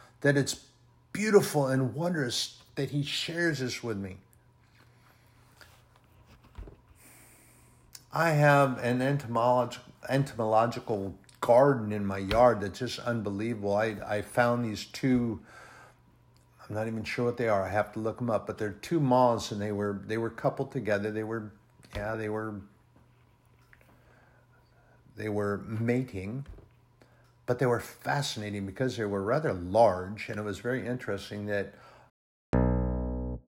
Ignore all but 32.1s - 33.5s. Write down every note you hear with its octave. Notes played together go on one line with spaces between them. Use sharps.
B1